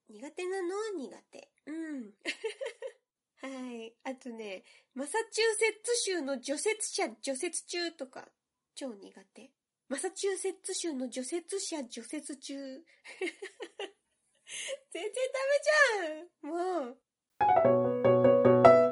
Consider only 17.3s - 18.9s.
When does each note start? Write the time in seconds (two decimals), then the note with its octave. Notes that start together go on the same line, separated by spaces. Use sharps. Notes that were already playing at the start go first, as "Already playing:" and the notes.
17.41 G#5
17.49 F#5
17.56 E5
17.64 B2 C#5
17.84 B3
18.04 B2 C#5
18.24 B3 C#5
18.45 B2 C#5
18.64 B3 E5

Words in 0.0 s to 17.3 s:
苦手なのは苦手。うん。はい。あとね、マサチューセッツ州の除雪車除雪中とか、超苦手。マサチューセッツ州の除雪車除雪中。全然ダメじゃんもう。